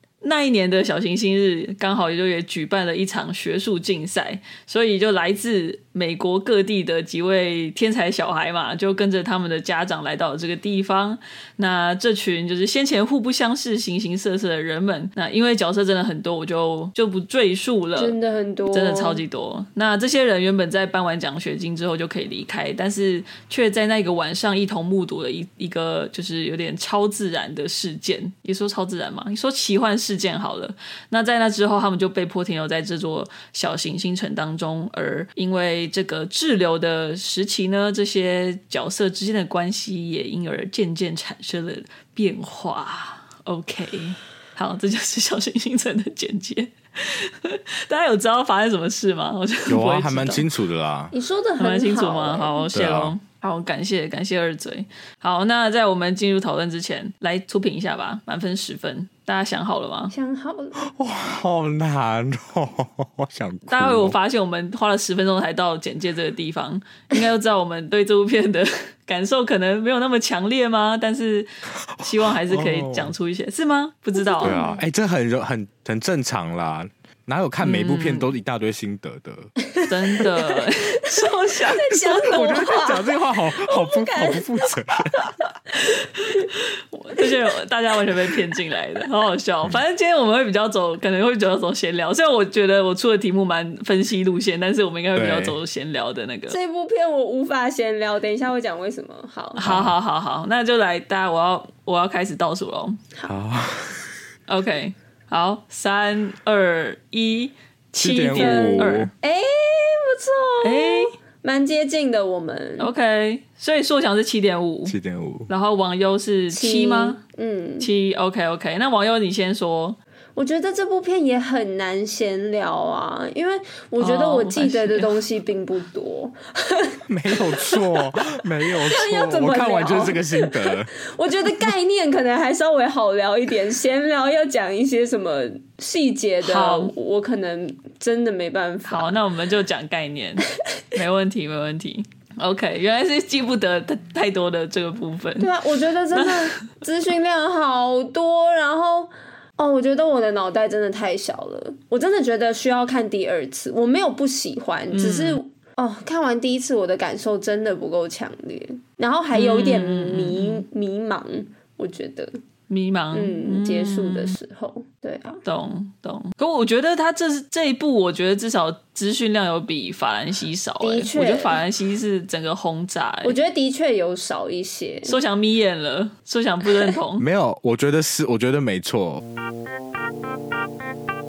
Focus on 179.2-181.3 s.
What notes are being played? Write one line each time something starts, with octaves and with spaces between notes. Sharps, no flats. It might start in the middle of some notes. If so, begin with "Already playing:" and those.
Already playing: A#2
G4 A#4
C3 C4
A#2 D3 G4 A#4
C4
G4 A#4
A#2 D3 C4
G4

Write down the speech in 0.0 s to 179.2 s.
那一年的小行星日刚好也就也举办了一场学术竞赛，所以就来自。美国各地的几位天才小孩嘛，就跟着他们的家长来到了这个地方。那这群就是先前互不相识、形形色色的人们，那因为角色真的很多，我就就不赘述了。真的很多，真的超级多。那这些人原本在颁完奖学金之后就可以离开，但是却在那个晚上一同目睹了一一个就是有点超自然的事件。你说超自然嘛？你说奇幻事件好了。那在那之后，他们就被迫停留在这座小行星城当中，而因为。这个滞留的时期呢，这些角色之间的关系也因而渐渐产生了变化。OK，好，这就是小行星城的简介。大家有知道发生什么事吗？我有啊，还蛮清楚的啦。你说的很蛮清楚吗？好，谢龙。好，感谢感谢二嘴。好，那在我们进入讨论之前，来出评一下吧，满分十分。大家想好了吗？想好了。哇，好难哦！我想哭。大家有发现，我们花了十分钟才到简介这个地方，应该都知道我们对这部片的感受可能没有那么强烈吗？但是希望还是可以讲出一些，是吗？不知道。对啊，哎、欸，这很很很正常啦。哪有看每部片都一大堆心得的？嗯、真的，说想 在讲什么话？我觉得讲这个话好好不好不负责。这些大家完全被骗进来的，好好笑。反正今天我们会比较走，可能会比较走闲聊。虽然我觉得我出的题目蛮分析路线，但是我们应该会比较走闲聊的那个。这部片我无法闲聊，等一下会讲为什么。好，好，好，好，好，那就来，大家，我要我要开始倒数喽。好，OK。好，三二一，七点二，哎，不错，哎，蛮接近的。我们 OK，所以硕翔是七点五，七点五，然后王优是七吗？嗯，七。OK OK，那王优你先说。我觉得这部片也很难闲聊啊，因为我觉得我记得的东西并不多。Oh, 没有错，没有错。我看完就是这个心得。我觉得概念可能还稍微好聊一点，闲聊要讲一些什么细节的，我可能真的没办法。好，那我们就讲概念，没问题，没问题。OK，原来是记不得太太多的这个部分。对啊，我觉得真的资讯量好多，然后。哦，我觉得我的脑袋真的太小了，我真的觉得需要看第二次。我没有不喜欢，嗯、只是哦，看完第一次我的感受真的不够强烈，然后还有一点迷、嗯、迷茫，我觉得。迷茫，嗯，结束的时候，嗯、对啊，懂懂。可我觉得他这是这一部，我觉得至少资讯量有比法兰西少。的确，我觉得法兰西是整个轰炸。我觉得的确有少一些。说想眯眼了，说想不认同。没有，我觉得是，我觉得没错。